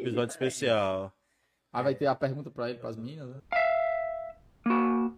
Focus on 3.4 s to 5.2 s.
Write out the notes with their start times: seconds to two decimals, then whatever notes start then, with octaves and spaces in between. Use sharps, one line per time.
3.52 E5 F5
4.66 A#3 F#4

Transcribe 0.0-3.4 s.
episódio especial. Aí vai ter a pergunta pra ele, pras meninas, né?